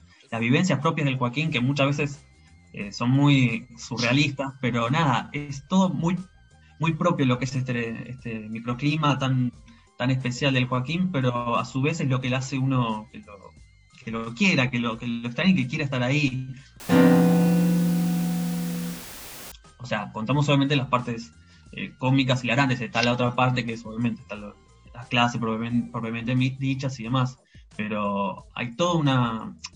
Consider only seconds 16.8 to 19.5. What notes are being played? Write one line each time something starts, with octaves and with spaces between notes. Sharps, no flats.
F3 B3 C4 D4 D#4